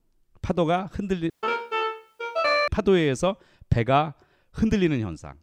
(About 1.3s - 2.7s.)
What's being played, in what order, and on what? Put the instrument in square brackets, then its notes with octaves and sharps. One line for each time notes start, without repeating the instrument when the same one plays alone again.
[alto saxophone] A4
A#4
A4
A#4
E5
D5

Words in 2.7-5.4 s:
파도에 의해서 배가 흔들리는 현상.